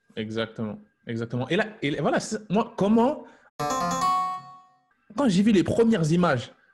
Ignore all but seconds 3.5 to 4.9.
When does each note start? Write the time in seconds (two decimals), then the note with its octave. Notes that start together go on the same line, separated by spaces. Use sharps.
3.60 D3
3.70 C4
3.81 F3
3.91 C4
4.02 F#4